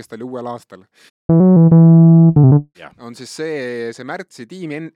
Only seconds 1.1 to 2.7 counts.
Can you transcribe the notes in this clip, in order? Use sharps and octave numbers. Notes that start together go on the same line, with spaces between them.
E3
F#3
E3
E3
D3
C3
D3